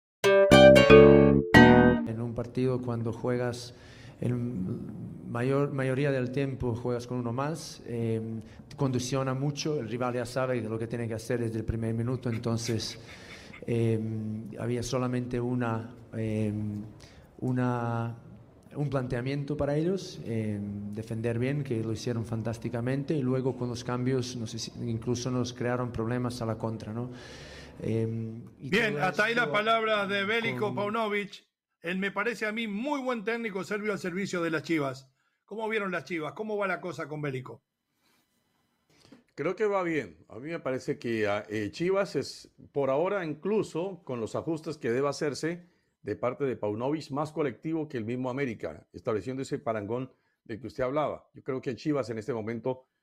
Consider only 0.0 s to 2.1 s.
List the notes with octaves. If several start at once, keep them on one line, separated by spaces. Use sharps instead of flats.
G3
C2 D5 F#5 G5
D3 C#5 G5
C#2 F4 A4
E1 B2 A#3 D4 D#4 F#5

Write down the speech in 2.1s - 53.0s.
en un partido cuando juegas en mayor mayoría del tiempo juegas con uno más, condiciona mucho, el rival ya sabe lo que tiene que hacer desde el primer minuto, entonces había solamente una, una un planteamiento para ellos, eh, defender bien, que lo hicieron fantásticamente, y luego con los cambios incluso nos crearon problemas a la contra. ¿no? Eh, bien, hasta ahí la palabra de Bélico Paunovic. Él me parece a mí muy buen técnico serbio al servicio de las Chivas. ¿Cómo vieron las Chivas? ¿Cómo va la cosa con Bélico? Creo que va bien. A mí me parece que eh, Chivas es, por ahora, incluso con los ajustes que debe hacerse, de parte de Paunovic más colectivo que el mismo América, estableciendo ese parangón del que usted hablaba. Yo creo que Chivas en este momento